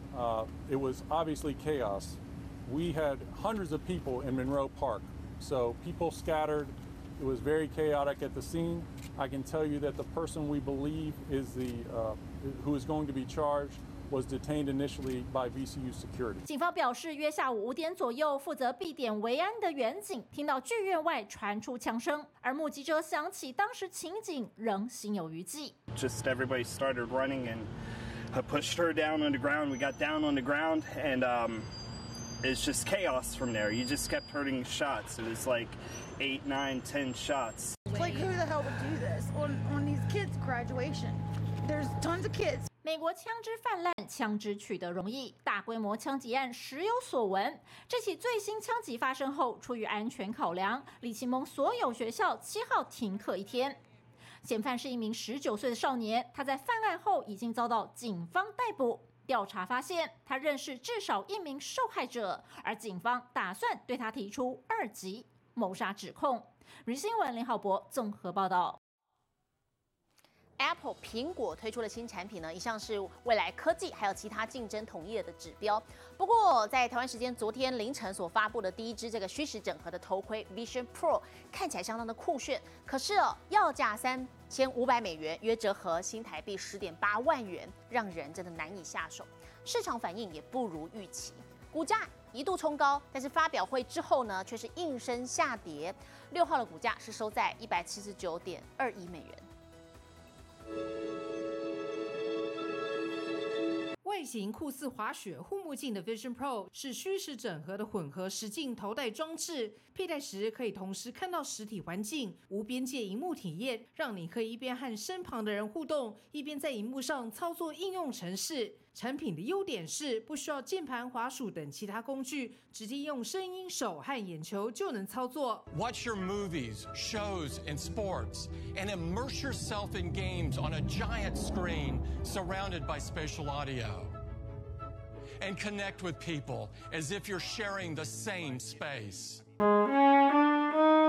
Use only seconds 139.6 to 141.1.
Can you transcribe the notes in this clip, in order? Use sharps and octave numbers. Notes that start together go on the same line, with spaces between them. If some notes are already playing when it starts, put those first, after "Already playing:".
Already playing: G#3
C#4
D4
D#4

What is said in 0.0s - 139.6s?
uh, it was obviously chaos. We had hundreds of people in Monroe Park, so people scattered. It was very chaotic at the scene. I can tell you that the person we believe is the uh, who is going to be charged was detained initially by VCU security. 警方表示，约下午五点左右，负责闭点维安的远警听到剧院外传出枪声，而目击者想起当时情景，仍心有余悸。Just everybody started running and I pushed her down on the ground. We got down on the ground and um, it's just chaos from there. You just kept hearing shots. It was like eight, nine, ten shots. Like, who the hell would do On, on these kids' graduation? There's tons of kids. 美国枪支泛滥，枪支取得容易，大规模枪击案时有所闻。这起最新枪击发生后，出于安全考量，李奇蒙所有学校七号停课一天。嫌犯是一名十九岁的少年，他在犯案后已经遭到警方逮捕。调查发现，他认识至少一名受害者，而警方打算对他提出二级谋杀指控。《日新闻》林浩博综合报道。Apple 苹果推出的新产品呢，一向是未来科技还有其他竞争同业的指标。不过，在台湾时间昨天凌晨所发布的第一支这个虚实整合的头盔 Vision Pro 看起来相当的酷炫，可是哦，要价三千五百美元，约折合新台币十点八万元，让人真的难以下手。市场反应也不如预期，股价一度冲高，但是发表会之后呢，却是应声下跌。六号的股价是收在一百七十九点二亿美元。外形酷似滑雪护目镜的 Vision Pro 是虚实整合的混合实镜头戴装置，佩戴时可以同时看到实体环境，无边界荧幕体验，让你可以一边和身旁的人互动，一边在荧幕上操作应用程式。产品的优点是不需要键盘、滑鼠等其他工具，直接用声音、手和眼球就能操作。Watch your movies, shows, and sports, and immerse yourself in games on a giant screen surrounded by spatial audio. And connect with people as if you're sharing the same space.